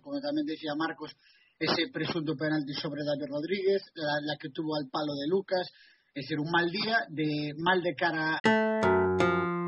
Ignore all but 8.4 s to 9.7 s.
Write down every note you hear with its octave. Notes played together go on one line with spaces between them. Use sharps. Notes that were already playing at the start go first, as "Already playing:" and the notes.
A3
F#2
F3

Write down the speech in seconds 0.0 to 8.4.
como también decía Marcos, ese presunto penalti sobre David Rodríguez, la, que tuvo al palo de Lucas, es decir, un mal día, de mal de cara